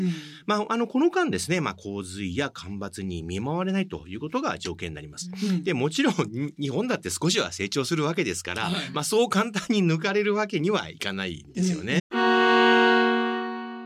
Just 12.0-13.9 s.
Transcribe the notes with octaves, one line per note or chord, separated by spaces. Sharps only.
A#3 F#4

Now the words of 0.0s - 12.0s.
うんまあ、あの、この間ですね、まあ、洪水や干ばつに見舞われないということが条件になります。うんで、もちろん、に日本だって少しは成長するわけですから、はいまあ、そう簡単に抜かれるわけにはいかないんですよね。